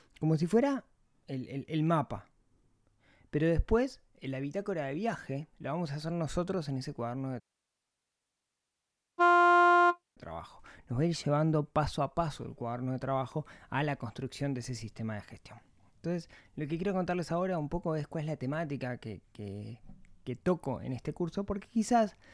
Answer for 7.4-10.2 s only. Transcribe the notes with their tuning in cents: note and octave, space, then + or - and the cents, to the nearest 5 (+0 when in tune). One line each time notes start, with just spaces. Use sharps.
F4 +5